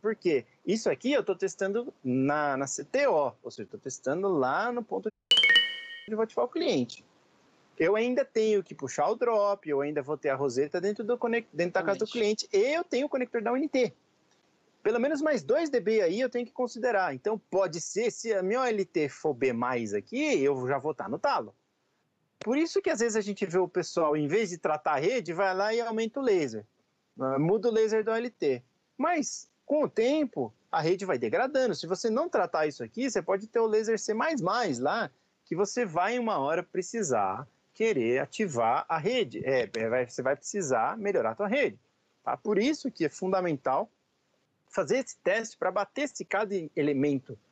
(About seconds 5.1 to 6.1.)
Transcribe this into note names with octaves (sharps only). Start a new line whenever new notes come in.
F#7
G7
C#7
A#6
F#7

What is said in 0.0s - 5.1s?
Por quê? Isso aqui eu estou testando na, na CTO, ou seja, estou testando lá no ponto